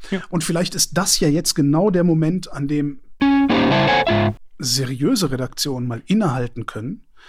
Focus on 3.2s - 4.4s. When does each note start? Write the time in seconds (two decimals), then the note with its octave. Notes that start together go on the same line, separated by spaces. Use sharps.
3.22 C#4
3.49 A#3 C#4 D#4 G4 C5
3.70 C#3 G3 E4 C5 E5 A5
3.87 A4 C5 C#5 F#5 G#5
4.07 G#2 F4 E5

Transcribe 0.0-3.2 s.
Ja. Und vielleicht ist das ja jetzt genau der Moment, an dem